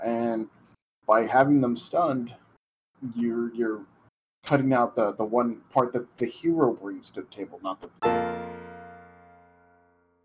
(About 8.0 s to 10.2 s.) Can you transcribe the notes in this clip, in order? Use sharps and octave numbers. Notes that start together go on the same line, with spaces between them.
F2 A#3 F4 A5 E6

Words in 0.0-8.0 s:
And by having them stunned, you're you're cutting out the the one part that the hero brings to the table, not that